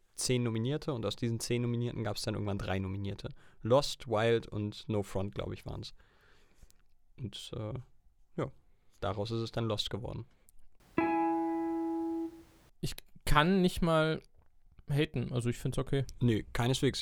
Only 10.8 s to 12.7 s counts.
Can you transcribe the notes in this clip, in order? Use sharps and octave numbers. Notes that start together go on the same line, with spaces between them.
E4 G#5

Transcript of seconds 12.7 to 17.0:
Kann nicht mal haten, also ich finde es okay. Nee, keineswegs.